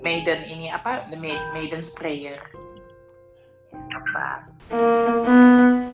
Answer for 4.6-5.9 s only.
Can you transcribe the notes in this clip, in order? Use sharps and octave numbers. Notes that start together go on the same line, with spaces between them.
A#3
B3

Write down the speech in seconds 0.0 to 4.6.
Maiden ini apa? The Ma- Maiden's Prayer. Apa?